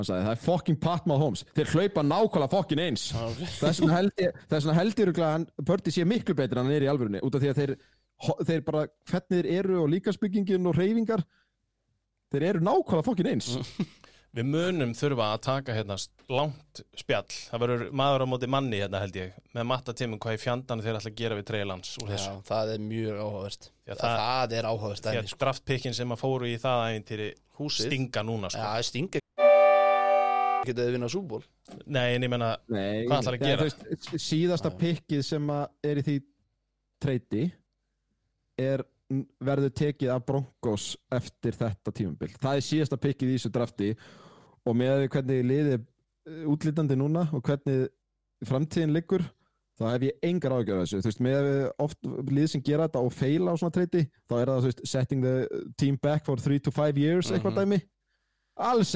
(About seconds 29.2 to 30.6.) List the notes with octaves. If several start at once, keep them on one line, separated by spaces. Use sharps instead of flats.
B3 G4 D5